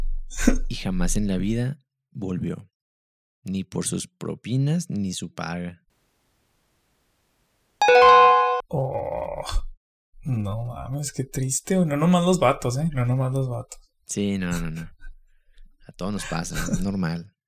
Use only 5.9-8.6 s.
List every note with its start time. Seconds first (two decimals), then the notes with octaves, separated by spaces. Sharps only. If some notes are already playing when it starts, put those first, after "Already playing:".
7.82 G#5
7.88 B4
7.95 F#5
8.02 C6
8.09 G#5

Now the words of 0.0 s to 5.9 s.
y jamás en la vida volvió ni por sus propinas ni su paga.